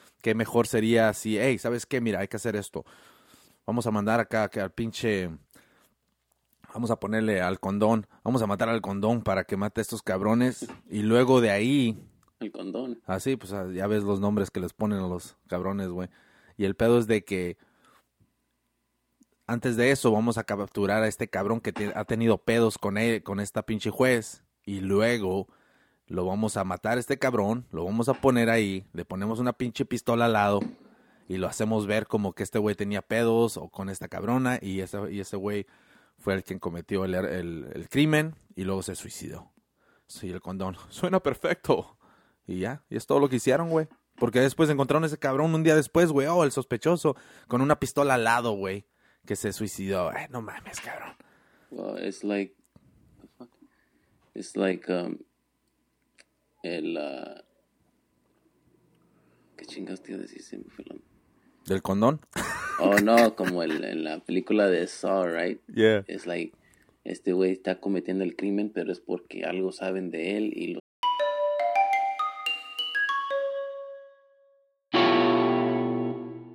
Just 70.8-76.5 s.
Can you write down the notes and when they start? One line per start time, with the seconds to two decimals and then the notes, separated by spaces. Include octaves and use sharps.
71.03 B5
71.20 D5
71.60 F5
71.76 G5
71.93 C7
72.19 D#6
72.46 F7
72.79 F#7
72.95 G#6
73.09 C#6
73.31 C#5
74.94 B2 E4 F4 G4 A4 C#5